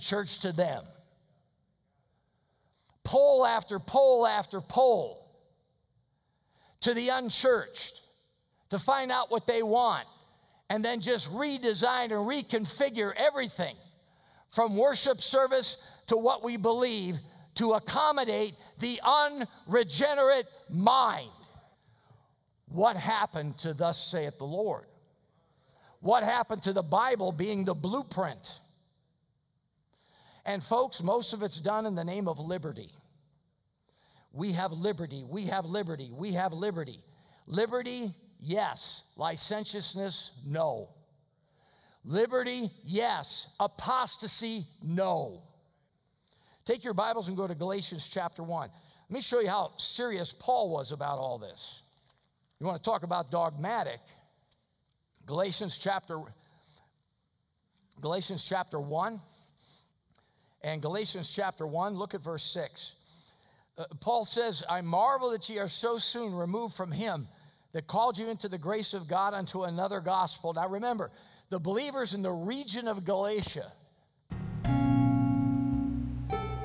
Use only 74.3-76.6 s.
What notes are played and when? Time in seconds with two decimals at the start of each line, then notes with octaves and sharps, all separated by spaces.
74.31 D1 D#3 F#3
74.65 B2 C#4 F5
75.72 B1
76.30 B1 A4 G5